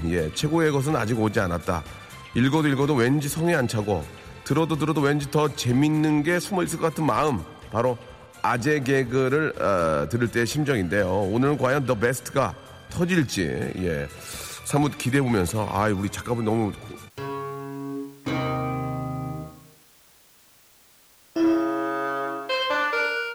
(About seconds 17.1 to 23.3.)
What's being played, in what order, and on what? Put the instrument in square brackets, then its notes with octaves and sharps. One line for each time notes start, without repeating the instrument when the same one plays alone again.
[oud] C#3
[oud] D#2 D#3 D#4 [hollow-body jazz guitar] C3
[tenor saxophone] C#3 [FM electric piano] E4
[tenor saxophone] C5
[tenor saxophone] D4 [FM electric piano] F#6
[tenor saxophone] A#4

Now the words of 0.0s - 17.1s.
예, 최고의 것은 아직 오지 않았다. 읽어도 읽어도 왠지 성에 안 차고 들어도 들어도 왠지 더 재밌는 게 숨어 있을 것 같은 마음. 바로 아재 개그를 어, 들을 때의 심정인데요. 오늘은 과연 The best가 터질지 예, 사뭇 기대해 보면서 아 우리 작가분 너무